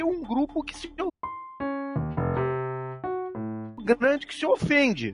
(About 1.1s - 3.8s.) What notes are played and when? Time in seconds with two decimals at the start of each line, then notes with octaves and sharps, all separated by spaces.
1.23 C6
1.60 C#4
1.96 D#2
2.17 F1
2.36 C3
3.04 F#4
3.35 A2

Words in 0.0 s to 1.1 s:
um grupo que se